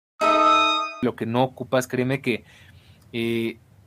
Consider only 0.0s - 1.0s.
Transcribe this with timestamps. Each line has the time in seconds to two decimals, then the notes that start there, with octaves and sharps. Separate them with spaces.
0.21 D#4 A4 E5 D#6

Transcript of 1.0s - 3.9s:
lo que no ocupas. Créeme que eh,